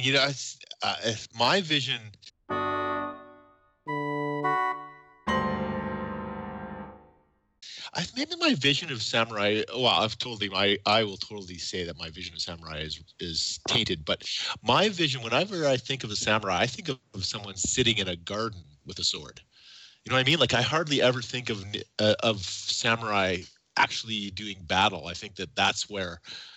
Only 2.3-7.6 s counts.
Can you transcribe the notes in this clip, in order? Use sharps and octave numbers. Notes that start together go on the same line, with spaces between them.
G1 D4 F#4 D#6
D3 B5
F#4 B5
G#1 D2 G2 C6 A#6 F#7